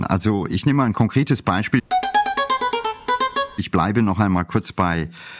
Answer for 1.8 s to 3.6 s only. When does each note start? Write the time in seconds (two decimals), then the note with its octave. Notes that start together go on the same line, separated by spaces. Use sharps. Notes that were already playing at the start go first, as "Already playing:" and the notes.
1.91 F#5
2.03 G5
2.14 G#5
2.26 G5
2.37 C#5
2.50 C5
2.61 B4
2.73 A#4
2.84 A4
3.08 B4
3.20 C5
3.36 C#5